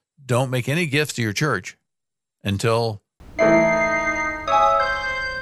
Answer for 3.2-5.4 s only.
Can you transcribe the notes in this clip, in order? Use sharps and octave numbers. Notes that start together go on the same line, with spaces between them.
E3 A3 D#4 E4 C7
C#5 E5 G#5 D#6
C5 G6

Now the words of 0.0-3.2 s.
don't make any gifts to your church until